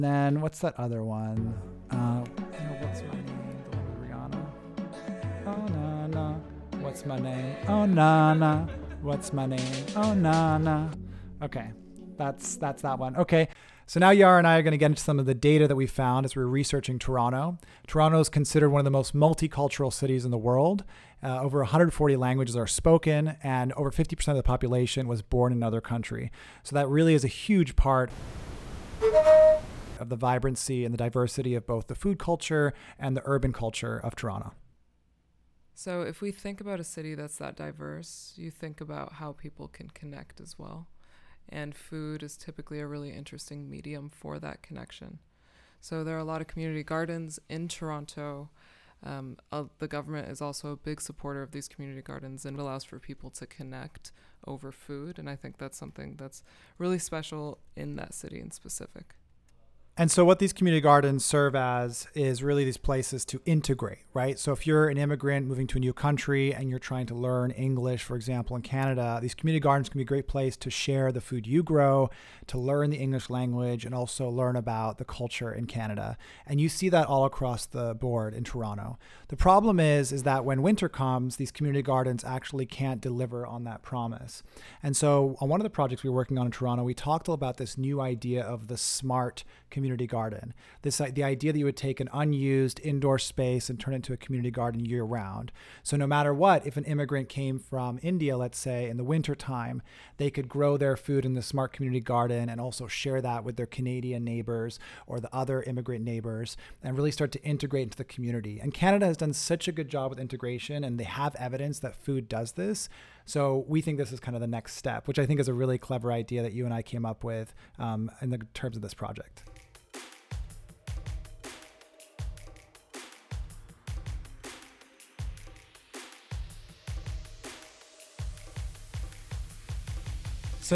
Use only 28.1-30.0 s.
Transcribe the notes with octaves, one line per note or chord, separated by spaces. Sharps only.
A4
D#5
D#5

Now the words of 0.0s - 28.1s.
then what's that other one? Uh, what's my name? The one with Rihanna. Oh na na. What's my name? Oh na na. What's my name? Oh na na. Okay, that's that's that one. Okay. So now Yara and I are going to get into some of the data that we found as we were researching Toronto. Toronto is considered one of the most multicultural cities in the world. Uh, over 140 languages are spoken, and over 50% of the population was born in another country. So that really is a huge part